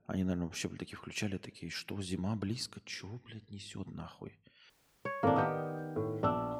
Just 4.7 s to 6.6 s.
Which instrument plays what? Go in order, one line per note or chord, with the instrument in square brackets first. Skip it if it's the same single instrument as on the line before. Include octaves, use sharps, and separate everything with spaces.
[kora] C#5
[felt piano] G#1 A2 C4 [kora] A#3 D4
[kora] D#3 B3 G4 [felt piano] D#6 G6
[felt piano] A2
[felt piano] A#1 B3 E6 [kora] D4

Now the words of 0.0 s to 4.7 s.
Они, наверное, вообще такие включали, такие, что зима близко, чего, блядь, несет нахуй?